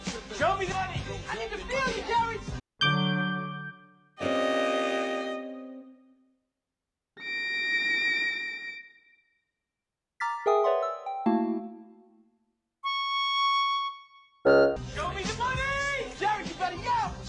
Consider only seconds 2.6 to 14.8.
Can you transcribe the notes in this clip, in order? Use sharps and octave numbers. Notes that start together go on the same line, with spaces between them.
D3 F#3 D6 G6
A#2 C4 C#4 G4 D5 D#5
A#6 D7
A#5 D6 F6 A6 B6
G#4 A#4 E5 G5 G#5 D#6
B4 C#5 D5 E5 F#5 C6
E6
G5
A3 A#3 E4 F#4 F5 A5
C#6
C#2 F6